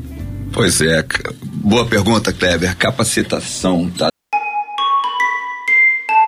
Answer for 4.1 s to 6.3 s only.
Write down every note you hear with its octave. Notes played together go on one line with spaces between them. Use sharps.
G#5
C#6
B5
B6
C7
A5